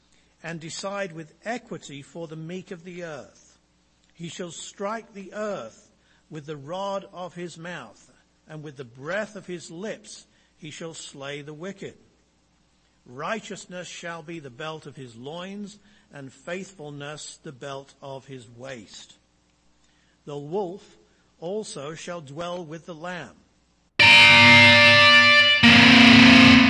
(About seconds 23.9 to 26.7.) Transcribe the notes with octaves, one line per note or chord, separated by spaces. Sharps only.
D5 A#5
A#3 C4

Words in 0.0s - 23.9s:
and decide with equity for the meek of the earth. He shall strike the earth with the rod of his mouth, and with the breath of his lips he shall slay the wicked. Righteousness shall be the belt of his loins, and faithfulness the belt of his waist. The wolf also shall dwell with the lamb.